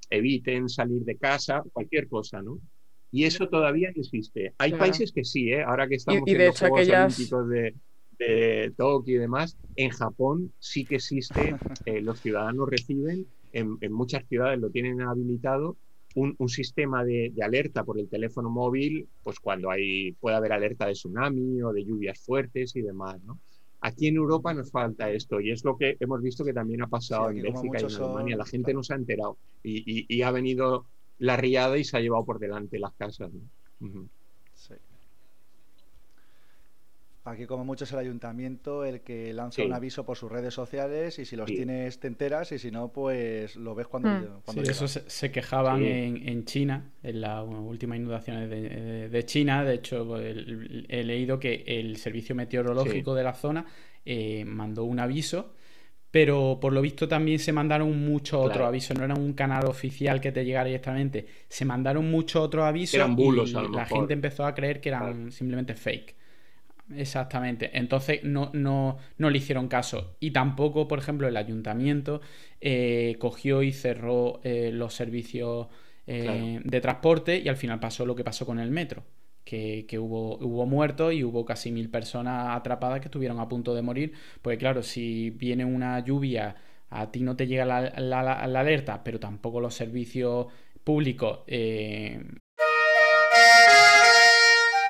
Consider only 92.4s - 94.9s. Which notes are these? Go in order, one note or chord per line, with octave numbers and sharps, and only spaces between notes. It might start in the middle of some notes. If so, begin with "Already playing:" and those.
A#4 D#5
F5
D#5
A#4 F5
G#4
A#4
G5